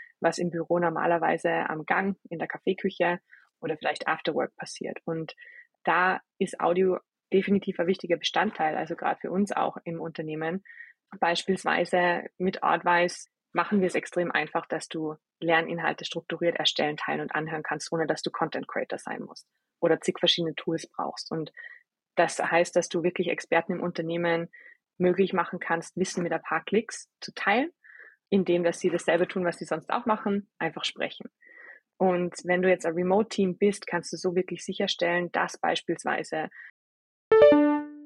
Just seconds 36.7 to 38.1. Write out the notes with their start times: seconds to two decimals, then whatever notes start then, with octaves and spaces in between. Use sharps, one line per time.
37.32 A4
37.42 D5
37.52 D4